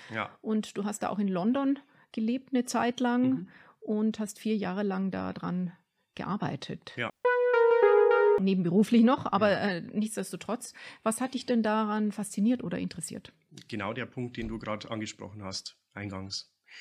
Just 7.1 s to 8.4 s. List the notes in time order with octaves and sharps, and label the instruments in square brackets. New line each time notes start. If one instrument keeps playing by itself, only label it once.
[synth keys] B4
A#4
A#4
G#4
A#4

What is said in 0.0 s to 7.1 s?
Ja. Und du hast da auch in London gelebt eine Zeit lang mhm. und hast vier Jahre lang da dran gearbeitet, ja.